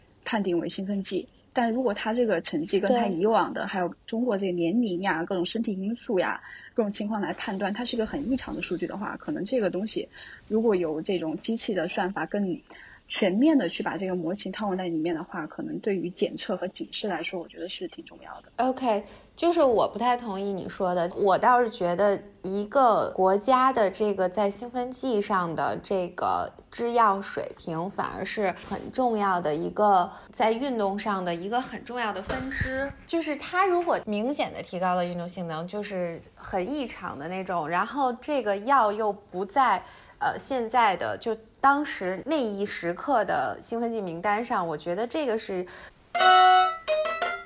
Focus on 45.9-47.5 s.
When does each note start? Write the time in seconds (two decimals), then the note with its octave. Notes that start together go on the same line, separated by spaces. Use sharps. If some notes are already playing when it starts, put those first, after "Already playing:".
46.15 F5
46.20 F#4 E5 F#5
46.88 D#5
47.05 E5
47.22 F5